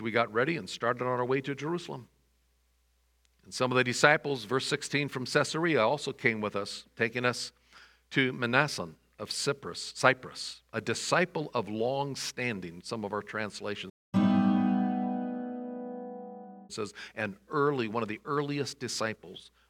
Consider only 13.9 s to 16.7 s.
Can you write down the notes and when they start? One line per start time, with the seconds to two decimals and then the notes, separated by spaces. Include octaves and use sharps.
14.14 G3 A3 B3 D#4